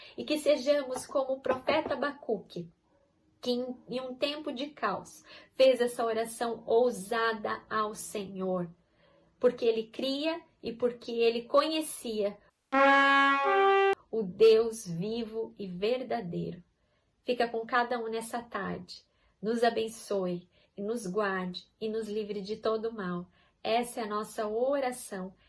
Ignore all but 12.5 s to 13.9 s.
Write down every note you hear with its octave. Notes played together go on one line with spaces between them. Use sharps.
C#4
G4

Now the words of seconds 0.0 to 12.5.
e que sejamos como o profeta Abacuque, que em um tempo de caos fez essa oração ousada ao Senhor, porque ele cria e porque ele conhecia